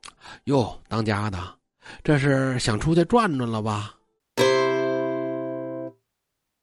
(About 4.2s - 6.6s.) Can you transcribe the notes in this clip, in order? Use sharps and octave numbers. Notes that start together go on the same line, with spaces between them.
C3 E4 C5